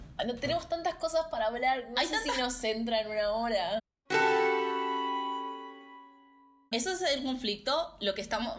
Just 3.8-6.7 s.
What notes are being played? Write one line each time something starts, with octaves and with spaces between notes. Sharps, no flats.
C#4 F#4 G4 A4 B5